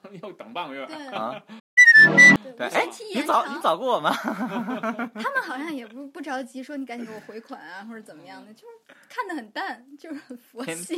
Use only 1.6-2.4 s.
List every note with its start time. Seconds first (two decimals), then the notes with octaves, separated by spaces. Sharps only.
1.78 B6
1.86 A#6
1.94 D#3 G3 A#3 C#4 E4 A6
2.18 B6